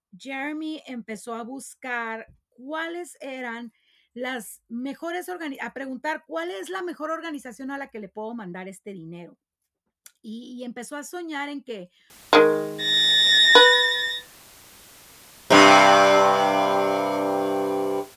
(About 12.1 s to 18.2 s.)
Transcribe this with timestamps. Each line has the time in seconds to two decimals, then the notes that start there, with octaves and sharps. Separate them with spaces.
12.33 D#3 G#3
12.83 A6 A#6
13.55 B4
15.50 G2 C3